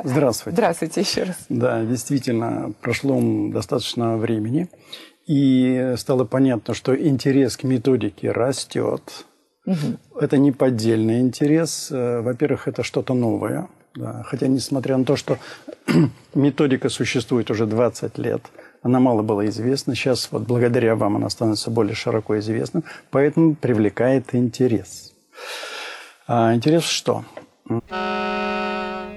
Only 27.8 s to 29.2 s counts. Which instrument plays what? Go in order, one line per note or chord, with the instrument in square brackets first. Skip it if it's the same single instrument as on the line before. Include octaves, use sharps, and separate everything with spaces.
[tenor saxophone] F#3 [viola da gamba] G#3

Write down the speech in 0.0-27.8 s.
Да. Здравствуйте. Здравствуйте еще раз. Да, действительно, прошло достаточно времени, и стало понятно, что интерес к методике растет. Угу. Это не поддельный интерес. Э, во-первых, это что-то новое– да. Хотя, несмотря на то, что методика существует уже 20 лет, она мало была известна. Сейчас вот благодаря вам она становится более широко известна, поэтому привлекает интерес. А интерес что?